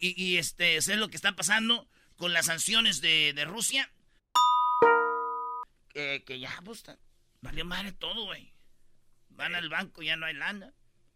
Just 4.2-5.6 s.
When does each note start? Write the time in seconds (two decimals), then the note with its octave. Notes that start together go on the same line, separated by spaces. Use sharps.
4.35 B5 D#6
4.82 A#4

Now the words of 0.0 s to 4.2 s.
y, y este, es lo que está pasando con las sanciones de, de Rusia.